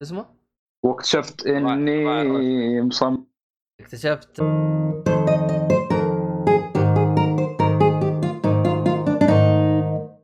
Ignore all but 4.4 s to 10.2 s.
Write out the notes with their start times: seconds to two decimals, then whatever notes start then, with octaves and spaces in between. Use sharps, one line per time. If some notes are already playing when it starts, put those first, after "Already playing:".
Already playing: F2 D#3
5.06 F2 D#3 C5
5.27 D#5
5.49 D#5
5.70 C5
5.90 F2 D#3 A#4
6.47 G#4
6.75 G#2 D#3 G4
6.96 G#4
7.17 A#4
7.38 C5
7.59 G#2 D#3 A#4
7.80 G#4
8.01 G4
8.23 F4
8.43 G#2 D#3 D#4
8.65 F4
8.86 F4
9.06 D4
9.21 D4
9.28 G#2 D#3 D#4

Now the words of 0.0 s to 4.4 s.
اسمه؟ واكتشفت إني مصمم. اكتشفت